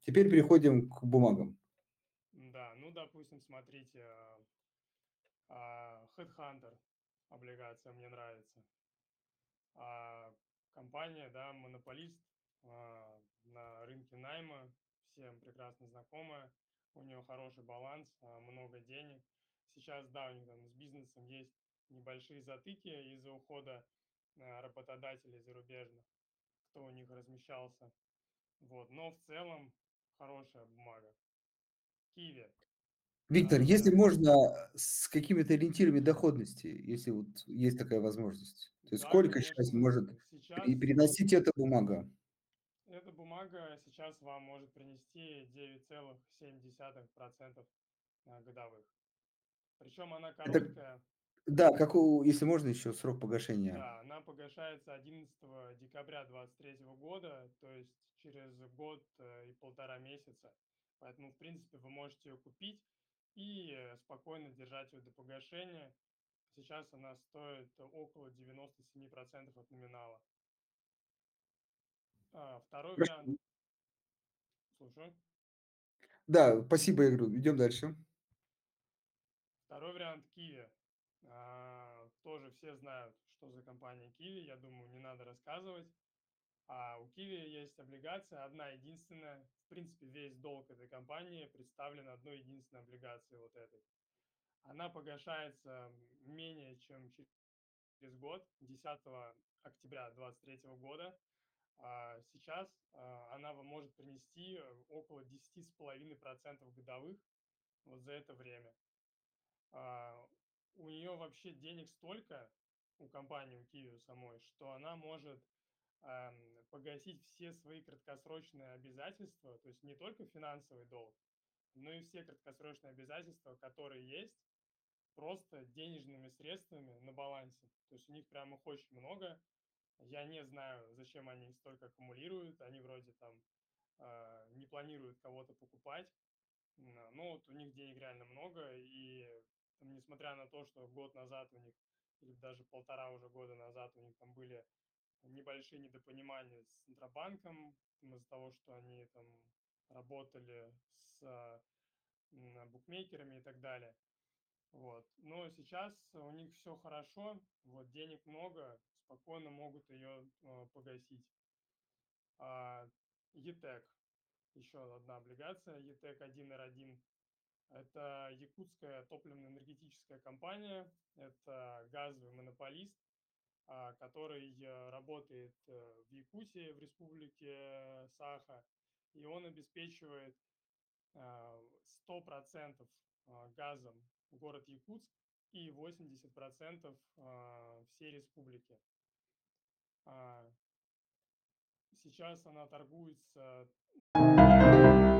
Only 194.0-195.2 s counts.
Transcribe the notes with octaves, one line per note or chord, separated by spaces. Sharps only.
C3 D#3 G#5
C2 F5
F5
C3 D#3 C5
G4
C2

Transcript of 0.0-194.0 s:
Теперь переходим к бумагам. Да, ну, допустим, смотрите, а, Headhunter облигация мне нравится. А компания, да, монополист а, на рынке найма, всем прекрасно знакомая, у нее хороший баланс, много денег. Сейчас, да, у них там с бизнесом есть небольшие затыки из-за ухода работодателей зарубежных кто у них размещался. Вот. Но в целом хорошая бумага. Киви. Виктор, если можно, с какими-то ориентирами доходности, если вот есть такая возможность. То есть да, сколько конечно. сейчас может сейчас переносить эта бумага? Эта бумага сейчас вам может принести 9,7% годовых. Причем она короткая. Это да, как у, если можно, еще срок погашения. Да, она погашается 11 декабря 2023 года, то есть через год э, и полтора месяца. Поэтому, в принципе, вы можете ее купить и э, спокойно держать ее до погашения. Сейчас она стоит около 97% от номинала. А, второй вариант. Слушаю. Да, спасибо, я говорю. Идем дальше. Второй вариант Киви. А, тоже все знают, что за компания Kiwi, я думаю, не надо рассказывать. А у Kiwi есть облигация, одна единственная. В принципе, весь долг этой компании представлен одной единственной облигацией вот этой. Она погашается менее чем через год, 10 октября 2023 года. А сейчас а, она вам может принести около 10,5% годовых вот за это время. А, у нее вообще денег столько, у компании, у Киви самой, что она может погасить все свои краткосрочные обязательства, то есть не только финансовый долг, но и все краткосрочные обязательства, которые есть, просто денежными средствами на балансе. То есть у них прям их очень много. Я не знаю, зачем они столько аккумулируют. Они вроде там э, не планируют кого-то покупать. Но вот у них денег реально много, и там, несмотря на то, что год назад у них, или даже полтора уже года назад у них там были небольшие недопонимания с Центробанком из-за того, что они там работали с букмекерами и так далее. Вот. Но сейчас у них все хорошо, вот денег много, спокойно могут ее э, погасить. А, ETEC, еще одна облигация, ETEC 1R1 это якутская топливно-энергетическая компания, это газовый монополист, а, который э, работает э, в Якутии, в республике Саха, и он обеспечивает 100% а, газом город Якутск и 80% всей республики. А, сейчас она торгуется